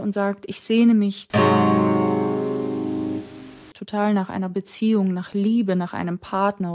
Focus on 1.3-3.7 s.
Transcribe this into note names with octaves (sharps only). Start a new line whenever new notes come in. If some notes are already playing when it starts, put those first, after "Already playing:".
G#2 C3 F#3